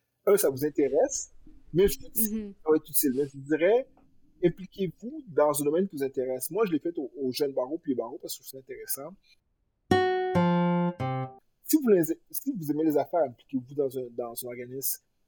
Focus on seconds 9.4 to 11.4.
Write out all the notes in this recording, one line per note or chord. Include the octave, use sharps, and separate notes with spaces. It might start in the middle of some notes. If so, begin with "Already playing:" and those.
F#4
F3
C3